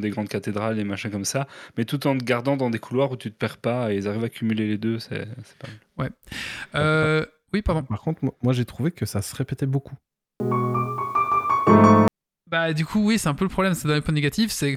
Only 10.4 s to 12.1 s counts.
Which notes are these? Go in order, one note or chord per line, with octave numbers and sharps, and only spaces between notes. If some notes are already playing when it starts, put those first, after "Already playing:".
Already playing: B2 G#3
C#6
D6
C#6
D6
D6
C#6
G#2 F3 A3 C#6
C#6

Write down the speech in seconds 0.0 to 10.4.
des grandes cathédrales et machins comme ça, mais tout en te gardant dans des couloirs où tu te perds pas et ils arrivent à cumuler les deux, c'est c'est pas mal. Euh, oui, pardon. Par contre, moi, j'ai trouvé que ça se répétait beaucoup.